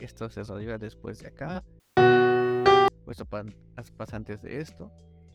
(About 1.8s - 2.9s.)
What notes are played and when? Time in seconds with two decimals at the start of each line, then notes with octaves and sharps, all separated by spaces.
1.97 B2 F#4
2.66 G4